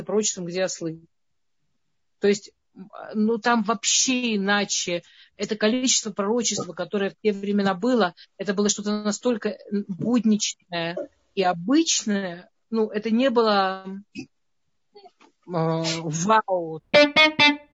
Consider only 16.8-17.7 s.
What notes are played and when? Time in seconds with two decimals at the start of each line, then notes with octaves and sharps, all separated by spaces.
16.95 D4
17.17 D#4
17.40 D4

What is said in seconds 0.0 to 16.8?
пророчеством, где ослы. То есть, ну там вообще иначе. Это количество пророчества, которое в те времена было, это было что-то настолько будничное и обычное. Ну, это не было э, вау,